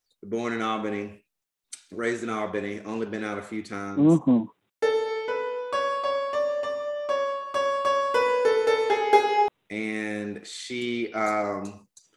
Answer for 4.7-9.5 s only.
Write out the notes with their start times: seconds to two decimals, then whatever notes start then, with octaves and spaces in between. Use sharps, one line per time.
4.82 A4
5.28 B4
5.72 C#5
6.03 C#5
6.33 D5
6.63 D5
7.09 C#5
7.54 C#5
7.85 C#5
8.14 B4
8.45 A4
8.67 A4
8.90 G#4
9.13 G#4